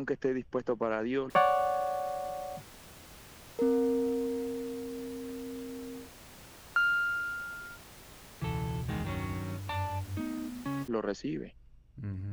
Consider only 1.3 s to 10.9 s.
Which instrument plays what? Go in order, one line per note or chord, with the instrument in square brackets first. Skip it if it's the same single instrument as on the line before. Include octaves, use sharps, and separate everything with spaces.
[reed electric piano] C#5 D5 F#5
[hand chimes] C4 A#4
[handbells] F6
[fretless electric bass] E1 C#2 [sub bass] B2 [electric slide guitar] E3 A4
[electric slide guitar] E2 D#3 G#3
[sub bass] G2 [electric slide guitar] D#3 F#3 C#4
[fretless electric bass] F#2 [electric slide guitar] D5 A5
[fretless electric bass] A3 B3 [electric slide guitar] D#4
[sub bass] C#3 [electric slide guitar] C#4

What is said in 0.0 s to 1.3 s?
que esté dispuesto para Dios